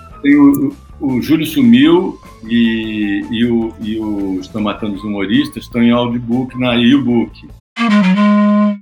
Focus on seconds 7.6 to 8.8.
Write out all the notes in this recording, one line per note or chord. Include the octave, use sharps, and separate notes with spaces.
A#3
G#3
F#3
G#3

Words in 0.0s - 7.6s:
Tem o, o, Júlio Sumiu e, e, o, e o Estão Matando os Humoristas estão em audiobook na e-book.